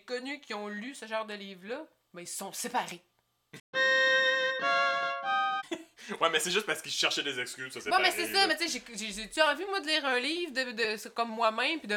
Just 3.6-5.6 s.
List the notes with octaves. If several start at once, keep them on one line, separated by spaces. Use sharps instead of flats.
C5 A#6
C#5 F5
G5 D#6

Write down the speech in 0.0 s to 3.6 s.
connues, qui ont lu ce genre de livre-là, ben, ils sont séparés.